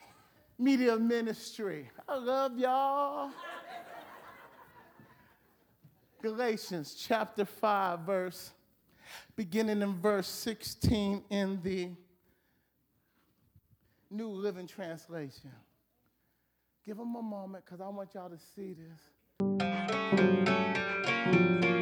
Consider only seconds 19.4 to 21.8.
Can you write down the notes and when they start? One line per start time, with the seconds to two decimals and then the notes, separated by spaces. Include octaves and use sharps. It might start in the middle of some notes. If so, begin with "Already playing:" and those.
Already playing: G3
19.60 F3
19.88 A3 C#4
20.12 G3
20.17 F3 F#3
20.46 A3 C#4
20.75 G3
21.04 A#3 C#4 F4
21.26 F#3
21.32 F3 G3
21.62 A#3 C#4 F4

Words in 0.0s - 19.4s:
media ministry. I love y'all. Galatians chapter 5, verse, beginning in verse 16 in the New Living Translation. Give them a moment because I want y'all to see this,